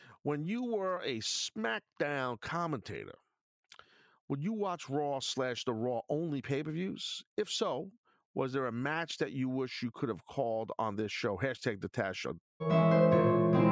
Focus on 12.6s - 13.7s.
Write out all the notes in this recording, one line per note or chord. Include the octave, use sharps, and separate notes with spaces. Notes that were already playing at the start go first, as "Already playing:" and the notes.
Already playing: E3 A#4 C#5
G#3 C#4 E5
C5
A#2 C#5
G#3 C4 E4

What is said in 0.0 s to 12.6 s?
When you were a SmackDown commentator, would you watch Raw slash the Raw only pay per views? If so, was there a match that you wish you could have called on this show? Hashtag the Taz Show.